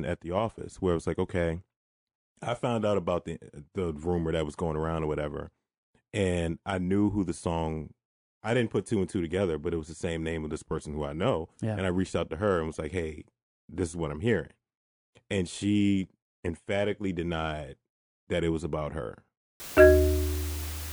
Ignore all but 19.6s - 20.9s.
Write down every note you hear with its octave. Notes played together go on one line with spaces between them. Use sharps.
D#2 F#4 D#5 G#6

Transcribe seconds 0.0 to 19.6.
at the office, where it was like, okay, I found out about the the rumor that was going around or whatever, and I knew who the song. I didn't put two and two together, but it was the same name of this person who I know, Yeah. and I reached out to her and was like, "Hey, this is what I'm hearing," and she emphatically denied that it was about her.